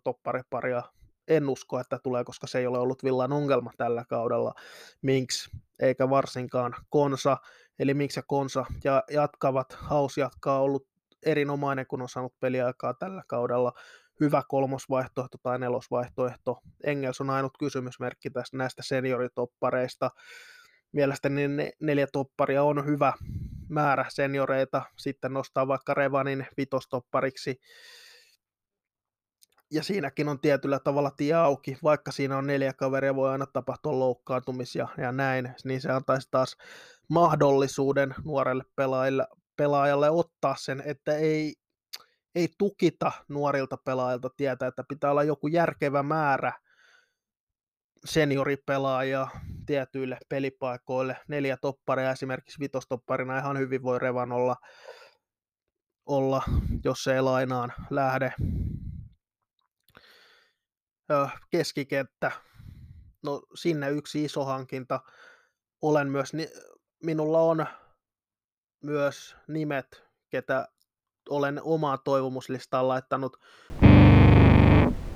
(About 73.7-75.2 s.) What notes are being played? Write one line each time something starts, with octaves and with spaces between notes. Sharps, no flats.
D2 G2 B2 D3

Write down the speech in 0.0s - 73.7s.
toppariparia. En usko, että tulee, koska se ei ole ollut Villan ongelma tällä kaudella. Minks eikä varsinkaan Konsa, eli Minks ja Konsa ja jatkavat, Haus jatkaa ollut erinomainen, kun on saanut peliaikaa tällä kaudella. Hyvä kolmosvaihtoehto tai nelosvaihtoehto. Engels on ainut kysymysmerkki tästä näistä senioritoppareista. Mielestäni ne neljä topparia on hyvä määrä senioreita, sitten nostaa vaikka Revanin vitostoppariksi, ja siinäkin on tietyllä tavalla tie auki, vaikka siinä on neljä kaveria, voi aina tapahtua loukkaantumisia ja näin, niin se antaisi taas mahdollisuuden nuorelle pelaajalle, pelaajalle ottaa sen, että ei, ei tukita nuorilta pelaajilta tietää, että pitää olla joku järkevä määrä senioripelaajia tietyille pelipaikoille. Neljä topparia esimerkiksi vitostopparina ihan hyvin voi Revan olla, olla jos ei lainaan lähde. Keskikenttä, no sinne yksi iso hankinta. Olen myös, minulla on myös nimet, ketä olen omaa toivomuslistaan laittanut,